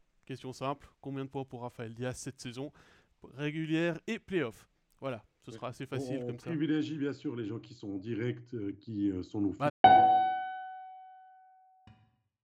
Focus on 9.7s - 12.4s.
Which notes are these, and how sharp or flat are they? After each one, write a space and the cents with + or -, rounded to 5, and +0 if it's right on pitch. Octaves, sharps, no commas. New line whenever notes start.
F#5 +25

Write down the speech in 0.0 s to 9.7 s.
Question simple, combien de points pour Raphaël Diaz cette saison régulière et playoff? Voilà, ce sera assez facile on comme ça. On privilégie bien sûr les gens qui sont directs, euh, qui euh, sont nos ah,